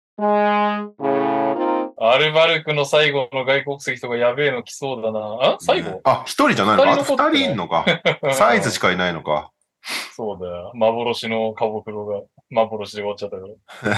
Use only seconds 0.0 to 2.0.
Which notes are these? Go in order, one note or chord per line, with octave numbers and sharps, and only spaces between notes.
G#3
A2 C#3
A#3 C4 D#4 F4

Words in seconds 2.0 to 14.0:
アルバルクの最後の外国籍とかやべえの来そうだな。あ？最後、あ、一人じゃないの？か二二人いんのか。サイズしかいないのか。そうだよ。幻のカボクロが幻で終わっちゃったか